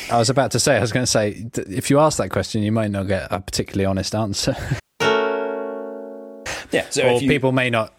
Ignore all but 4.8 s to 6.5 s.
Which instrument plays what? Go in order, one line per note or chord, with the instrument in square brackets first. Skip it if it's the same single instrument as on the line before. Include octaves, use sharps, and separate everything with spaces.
[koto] A3 C#4 F#4 A#4